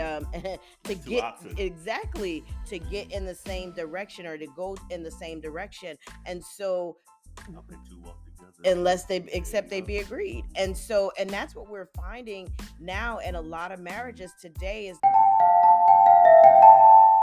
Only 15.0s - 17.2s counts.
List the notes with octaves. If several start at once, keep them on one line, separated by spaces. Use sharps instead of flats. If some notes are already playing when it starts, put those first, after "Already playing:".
G5
A5
F5
A5
G5
F5
E5
G5
A5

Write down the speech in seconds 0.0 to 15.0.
Um to get exactly to get in the same direction or to go in the same direction. And so unless they except they be agreed. And so and that's what we're finding now in a lot of marriages today is